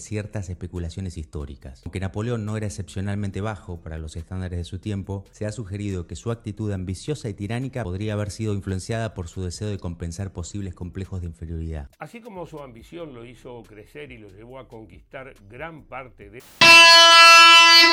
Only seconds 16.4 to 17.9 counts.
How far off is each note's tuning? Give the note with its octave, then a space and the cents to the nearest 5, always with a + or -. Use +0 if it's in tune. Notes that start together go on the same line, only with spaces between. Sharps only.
E4 +25